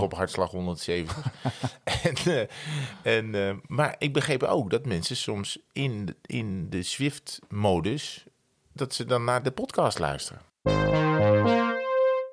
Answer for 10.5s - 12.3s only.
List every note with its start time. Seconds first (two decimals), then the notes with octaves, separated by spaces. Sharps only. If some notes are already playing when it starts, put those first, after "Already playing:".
10.65 G#1 C5
10.92 D#3
11.19 G#2
11.44 A#3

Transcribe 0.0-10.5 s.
op hartslag 170. en, eh, en, eh, maar ik begreep ook dat mensen soms in, de- in de Zwift-modus, dat ze dan naar de podcast luisteren.